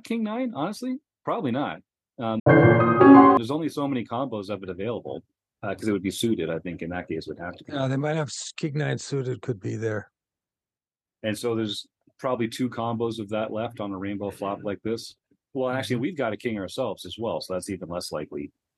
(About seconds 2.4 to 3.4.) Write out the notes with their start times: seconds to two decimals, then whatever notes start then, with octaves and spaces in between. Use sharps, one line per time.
2.46 D3 E3 C#5 G6 C7
2.63 A#2
2.80 D#6
3.00 C#4 G4
3.15 F#5 C6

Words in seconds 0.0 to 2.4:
king nine? Honestly, probably not. Um,